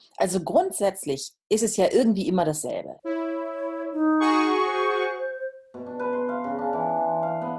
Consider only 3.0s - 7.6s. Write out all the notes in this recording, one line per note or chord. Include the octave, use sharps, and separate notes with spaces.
E4 C#5
D#4
F#4 G#4 C#6
C5
B2
D4
B4
C6
F5
C#3
D4
E3
C6
F5
B3